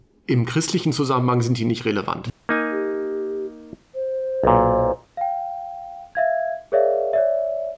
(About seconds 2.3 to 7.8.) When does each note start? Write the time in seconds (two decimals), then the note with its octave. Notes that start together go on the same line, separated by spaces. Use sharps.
2.49 A#3 D#4 G#5
2.71 G4
3.95 C5
4.43 B1 A#2
5.17 F5 G5
6.15 E5 F5 G#6
6.72 G#4 A#4 C#5 D5 E5 F5
7.13 C#5 D5 E5